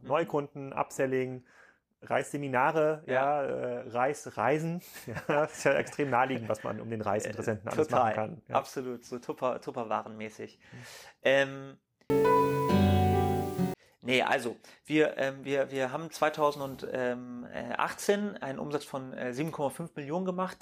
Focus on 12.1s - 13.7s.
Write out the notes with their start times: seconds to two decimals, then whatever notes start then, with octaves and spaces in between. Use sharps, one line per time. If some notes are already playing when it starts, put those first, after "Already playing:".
Already playing: C#3 G3 C#4 A4
12.25 B4
12.68 F#2 D3 G3 B3 F#4
13.13 G4
13.58 C#3 F#3